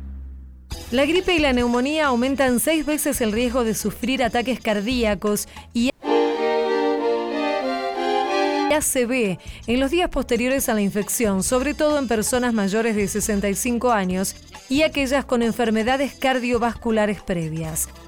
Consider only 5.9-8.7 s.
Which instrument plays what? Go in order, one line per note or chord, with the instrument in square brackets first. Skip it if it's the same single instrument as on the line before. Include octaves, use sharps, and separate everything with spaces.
[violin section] A#3 D4 F4 G#4 G5
A#3 D#4 G4 A#4
D4 G4
A#3 D4 F4 A#4
D4 G4 D#5
C4 G4 F5
C4 F4 G#4 G5
D4 G4 G#5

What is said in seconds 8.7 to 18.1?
ACV en los días posteriores a la infección, sobre todo en personas mayores de 65 años y aquellas con enfermedades cardiovasculares previas.